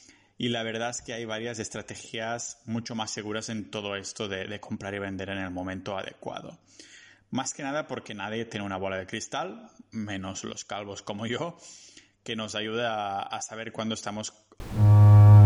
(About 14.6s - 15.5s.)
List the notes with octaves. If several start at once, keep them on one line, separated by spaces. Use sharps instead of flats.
G#2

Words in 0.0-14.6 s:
Y la verdad es que hay varias estrategias mucho más seguras en todo esto de, de, comprar y vender en el momento adecuado. Más que nada porque nadie tiene una bola de cristal, menos los calvos como yo, que nos ayuda a, saber cuándo estamos